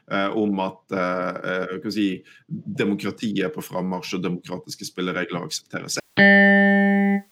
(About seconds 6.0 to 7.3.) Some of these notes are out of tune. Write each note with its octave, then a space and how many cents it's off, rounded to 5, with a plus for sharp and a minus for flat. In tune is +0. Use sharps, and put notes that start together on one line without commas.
G3 +25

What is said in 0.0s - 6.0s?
om at eh, si, demokratiet er på frammarsj og demokratiske spilleregler aksepteres.